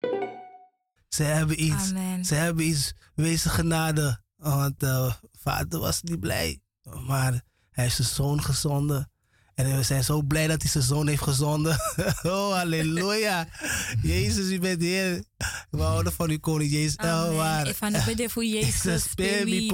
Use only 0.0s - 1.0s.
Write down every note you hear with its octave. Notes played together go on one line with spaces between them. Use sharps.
B4
G4
F#5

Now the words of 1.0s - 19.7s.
Ze hebben iets. Amen. Ze hebben iets. Wees genade. Want uh, vader was niet blij. Maar hij heeft zijn zoon gezonden. En we zijn zo blij dat hij zijn zoon heeft gezonden. oh, halleluja. Jezus, u bent Heer. We houden van u, koning Jezus. Amen. waar. Ik van de bidden voor Jezus.